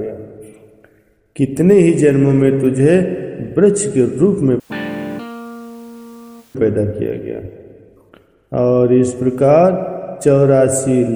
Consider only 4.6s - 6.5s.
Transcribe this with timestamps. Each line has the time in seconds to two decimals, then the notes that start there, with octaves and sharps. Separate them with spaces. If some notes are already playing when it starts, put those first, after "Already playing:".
4.70 D2 A2 D3 F3 G3 D4
5.19 A#3